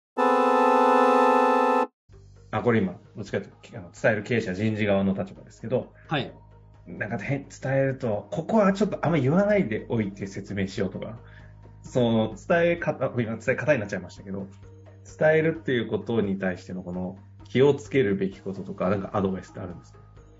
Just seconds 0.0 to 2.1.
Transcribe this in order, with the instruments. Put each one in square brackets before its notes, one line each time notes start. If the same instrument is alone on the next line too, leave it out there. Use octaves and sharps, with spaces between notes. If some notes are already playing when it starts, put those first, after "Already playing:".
[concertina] B3 C4 G#4 A4 B4 A5